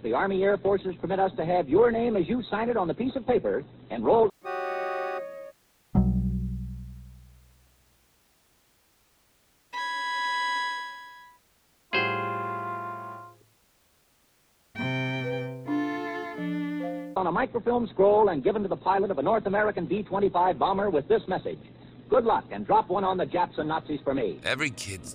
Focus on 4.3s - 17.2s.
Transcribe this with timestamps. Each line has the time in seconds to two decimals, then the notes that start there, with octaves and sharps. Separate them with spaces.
4.45 F#4 G4 C#5 D#5 D#6
5.95 B1 B2 F#3 G3
9.73 B5 G#6
11.93 A2 G3 F4 G#4 C5 F#5
14.76 C3 G5
15.24 B4
15.68 D4 F4 A4
16.38 F3 D4
16.80 C5 F5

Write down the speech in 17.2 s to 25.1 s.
on a microfilm scroll, and given to the pilot of a North American B 25 bomber with this message Good luck, and drop one on the Japs and Nazis for me. Every kid's